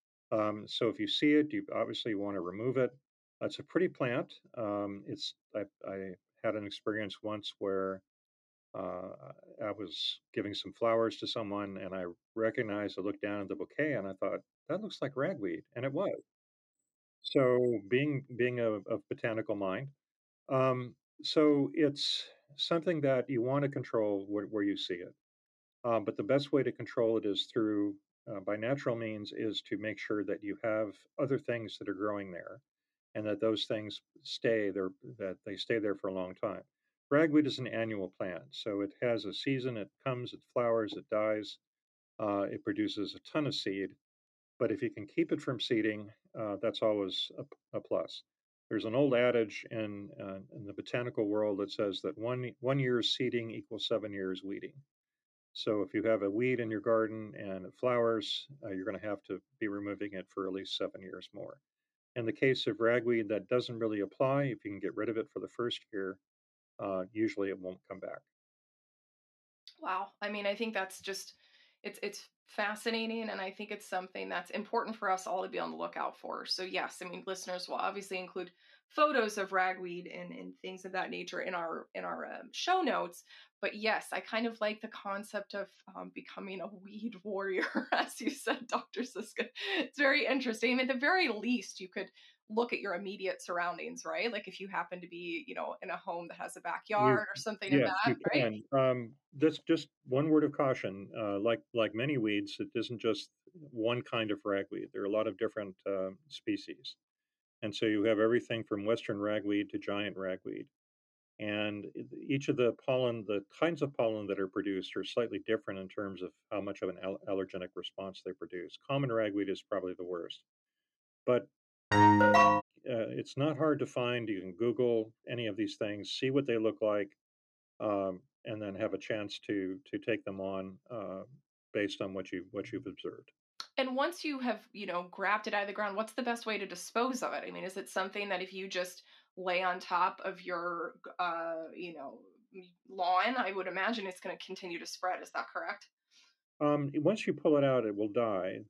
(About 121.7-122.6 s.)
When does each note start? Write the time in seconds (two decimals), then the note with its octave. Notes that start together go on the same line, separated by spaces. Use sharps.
121.91 G#2 A#5
122.20 C5
122.34 F5 B5 C#6